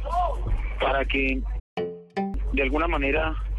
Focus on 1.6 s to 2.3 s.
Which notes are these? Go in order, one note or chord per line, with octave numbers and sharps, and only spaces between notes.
F2
G3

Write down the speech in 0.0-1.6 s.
para que